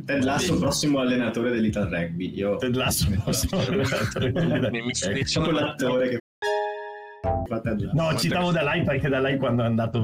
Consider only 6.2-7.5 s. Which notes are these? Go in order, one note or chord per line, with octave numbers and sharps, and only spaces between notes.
G#4 D#5 G#5 A#5 A6
G#1 F2 E5 G5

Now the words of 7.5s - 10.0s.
fa Ted Lasso. No, citavo Dalai perché Dalai quando è andato